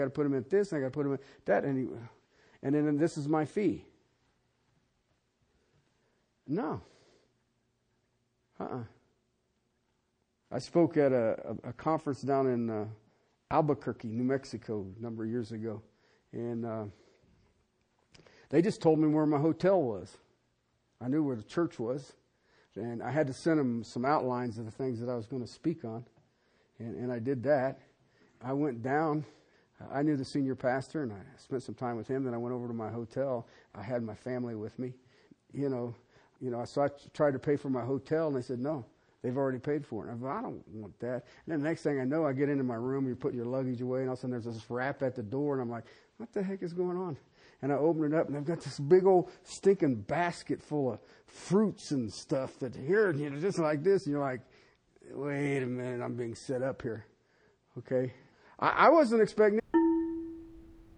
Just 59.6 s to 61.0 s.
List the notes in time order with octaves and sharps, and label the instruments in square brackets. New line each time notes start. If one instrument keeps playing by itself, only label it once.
[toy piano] E4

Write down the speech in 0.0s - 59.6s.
to put them in this and I got to put them in that. And, he, and then this is my fee. No. Uh-uh. I spoke at a, a, a conference down in uh, Albuquerque, New Mexico, a number of years ago, and uh, they just told me where my hotel was. I knew where the church was, and I had to send them some outlines of the things that I was going to speak on, and, and I did that. I went down. I knew the senior pastor, and I spent some time with him. Then I went over to my hotel. I had my family with me, you know, you know. So I tried to pay for my hotel, and they said no. They've already paid for it. I, thought, I don't want that. And then the next thing I know, I get into my room, you put your luggage away, and all of a sudden there's this rap at the door, and I'm like, what the heck is going on? And I open it up, and they've got this big old stinking basket full of fruits and stuff that here, you know, just like this, and you're like, wait a minute, I'm being set up here. Okay? I, I wasn't expecting